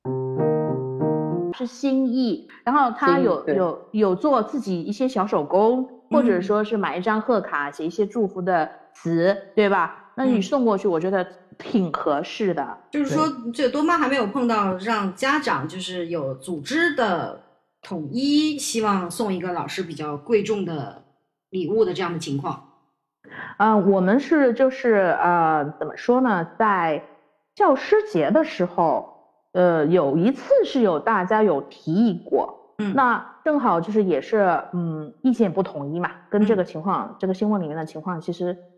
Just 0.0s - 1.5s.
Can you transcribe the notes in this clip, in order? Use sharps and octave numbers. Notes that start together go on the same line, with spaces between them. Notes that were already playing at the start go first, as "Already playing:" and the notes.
C3
D#3 A#3 D#4
C3
D#3 A#3 D#4
F3